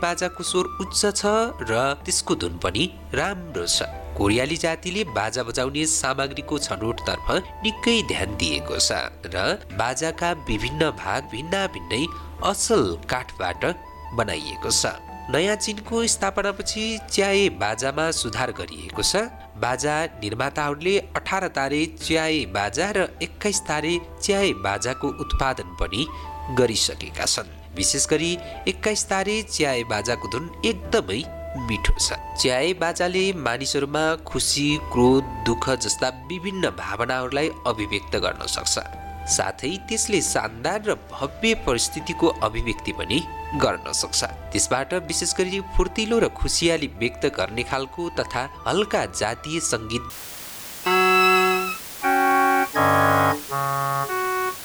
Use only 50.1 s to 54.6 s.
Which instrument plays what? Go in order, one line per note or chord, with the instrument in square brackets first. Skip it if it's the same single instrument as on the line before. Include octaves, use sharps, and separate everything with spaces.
[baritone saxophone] F#3 [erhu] E6
[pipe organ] C#4 F#4 G5
G2 D3 C#4 D#5 G#6
C#3
F#4